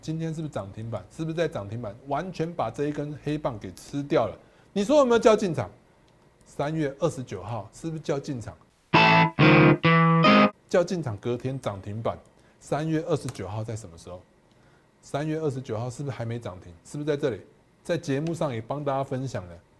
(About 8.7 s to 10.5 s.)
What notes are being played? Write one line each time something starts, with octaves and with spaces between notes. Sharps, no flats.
E3 E4 E5 A5 B5
C#2 D#3 F3
E3
G#3 C4 D#5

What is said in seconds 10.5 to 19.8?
叫进场隔天涨停板。三月二十九号在什么时候？三月二十九号是不是还没涨停？是不是在这里？在节目上也帮大家分享了，